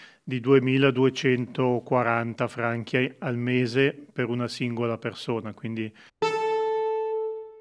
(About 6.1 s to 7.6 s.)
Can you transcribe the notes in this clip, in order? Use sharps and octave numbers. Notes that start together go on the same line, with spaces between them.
A4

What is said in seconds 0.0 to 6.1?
di 2.240 franchi al mese per una singola persona, quindi